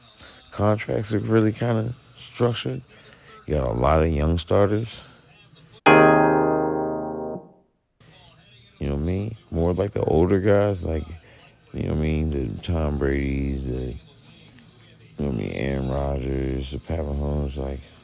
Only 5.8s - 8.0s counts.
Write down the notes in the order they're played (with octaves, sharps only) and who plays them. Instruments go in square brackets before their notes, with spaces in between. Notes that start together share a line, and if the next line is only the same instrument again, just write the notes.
[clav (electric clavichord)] D#2 C3 D#3 G#4 G5 G#5